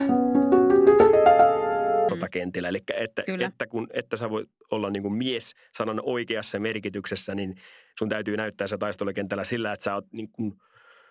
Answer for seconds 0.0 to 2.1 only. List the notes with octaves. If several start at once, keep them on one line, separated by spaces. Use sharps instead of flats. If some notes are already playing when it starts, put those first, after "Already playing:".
Already playing: C#4
B3
C#4
F#4
G4
G#4
A4
D#5
F5
F5